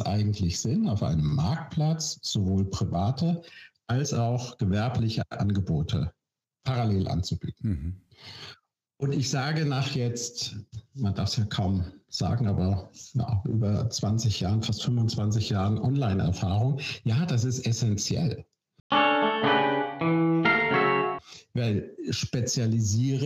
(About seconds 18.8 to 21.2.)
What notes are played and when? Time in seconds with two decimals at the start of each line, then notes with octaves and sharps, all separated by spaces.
18.92 C#4 D4 A4 C#5
19.23 A3
19.43 C#3 B3 C#4 D4 G4 B4
20.01 E3
20.45 D#2 A3 A#4 F5
20.71 C#3 F#3 C#5 E5